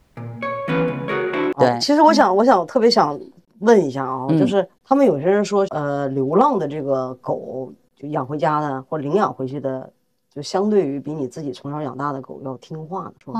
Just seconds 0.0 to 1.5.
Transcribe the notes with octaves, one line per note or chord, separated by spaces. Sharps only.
A#2
C#5
E3 B3 C#4 B4
C#2
F#4 G#4 A#4 C#5
D4 E4 F#4 C5 A5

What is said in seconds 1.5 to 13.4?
对啊其实我想，我想特别想问一下啊，嗯就是他们有些人说，呃，流浪的这个狗就养回家的或领养回去的，就相对于比你自己从小养大的狗要听话的，是吧？